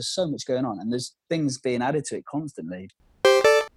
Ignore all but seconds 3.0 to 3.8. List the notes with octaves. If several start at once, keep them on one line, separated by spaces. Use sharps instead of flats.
G4 C5
A4 D5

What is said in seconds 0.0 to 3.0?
There's so much going on and there's things being added to it constantly.